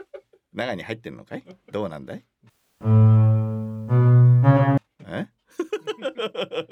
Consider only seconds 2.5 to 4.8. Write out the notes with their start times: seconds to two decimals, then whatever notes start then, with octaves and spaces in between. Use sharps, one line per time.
2.82 A2
3.89 B2
4.43 C#3